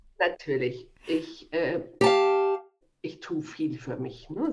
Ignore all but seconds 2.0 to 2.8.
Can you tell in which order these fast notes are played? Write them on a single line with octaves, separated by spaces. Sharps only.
G4 A5 F5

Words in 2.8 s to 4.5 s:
ich tue viel für mich. Ne?